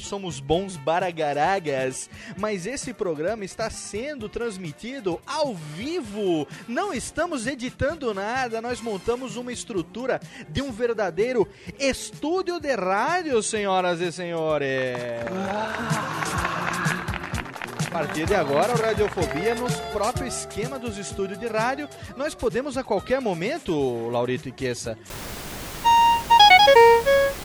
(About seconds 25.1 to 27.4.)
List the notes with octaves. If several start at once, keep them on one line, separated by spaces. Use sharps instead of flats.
A#5
A#5
G#5
F#5
G#5
C#5
A#4
C#5